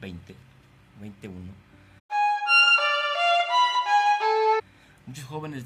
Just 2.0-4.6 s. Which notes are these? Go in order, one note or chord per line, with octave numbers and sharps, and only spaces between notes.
G#5
F6
D5
F5
B5
G#5
A4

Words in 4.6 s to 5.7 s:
Muchos jóvenes